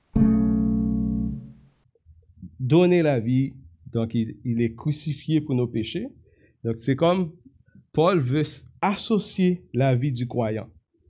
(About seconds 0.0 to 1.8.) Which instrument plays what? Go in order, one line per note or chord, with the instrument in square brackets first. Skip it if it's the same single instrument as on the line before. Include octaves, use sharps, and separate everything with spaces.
[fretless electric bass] B1 C#3 A3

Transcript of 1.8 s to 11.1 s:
donné la vie, donc il, est crucifié pour nos péchés. Donc c'est comme Paul veut associer la vie du croyant